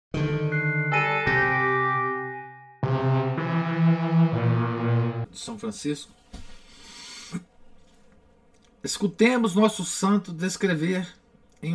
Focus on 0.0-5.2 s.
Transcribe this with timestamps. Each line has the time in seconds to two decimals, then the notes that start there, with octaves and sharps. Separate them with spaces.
0.14 D3 D#3
0.52 F#6 C7
0.92 G3 A4 G#5 A#6 D#7
1.27 C3 G4 A#6
2.83 C3
3.37 E3
4.32 A#2